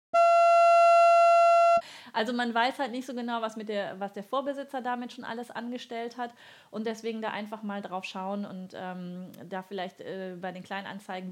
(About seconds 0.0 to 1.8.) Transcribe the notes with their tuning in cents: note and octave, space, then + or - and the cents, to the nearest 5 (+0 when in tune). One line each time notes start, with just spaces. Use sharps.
F5 -40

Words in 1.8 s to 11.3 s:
Also man weiß halt nicht so genau, was, mit der, was der Vorbesitzer damit schon alles angestellt hat und deswegen da einfach mal drauf schauen und ähm, da vielleicht äh, bei den Kleinanzeigen